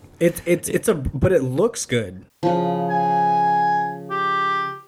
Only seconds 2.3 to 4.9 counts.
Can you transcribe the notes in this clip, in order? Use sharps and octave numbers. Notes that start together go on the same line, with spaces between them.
C#3 F3
G#5
G4